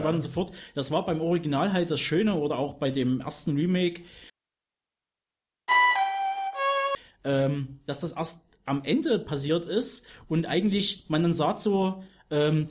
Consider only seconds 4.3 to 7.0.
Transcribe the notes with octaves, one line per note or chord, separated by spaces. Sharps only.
B5
G5
C#5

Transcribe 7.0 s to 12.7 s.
ähm, dass das erst am Ende passiert ist und eigentlich man dann sagt so, ähm,